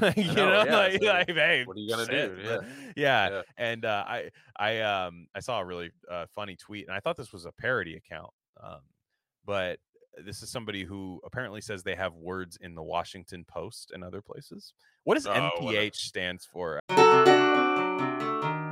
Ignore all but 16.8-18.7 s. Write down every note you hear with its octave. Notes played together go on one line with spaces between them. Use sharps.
F#3
F#4 A4
C3
D4 F#4
A3
C4
F#3
C3
A3
D#3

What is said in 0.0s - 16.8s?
you know, know, yeah, like, like, hey, what are you gonna shit, do? Yeah. yeah, Yeah. And uh, I, I, um, I saw a really uh, funny tweet, and I thought this was a parody account, um, but this is somebody who apparently says they have words in the Washington Post and other places. What does Oh, MPH stands for?